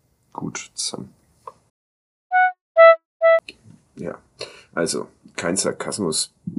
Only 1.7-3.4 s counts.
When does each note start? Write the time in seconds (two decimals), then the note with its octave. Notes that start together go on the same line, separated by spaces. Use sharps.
2.32 F#5
2.77 E5
3.22 E5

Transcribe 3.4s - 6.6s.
Ja, also kein Sarkasmus,